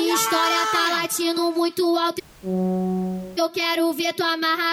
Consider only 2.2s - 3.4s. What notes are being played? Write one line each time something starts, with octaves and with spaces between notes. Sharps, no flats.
F#3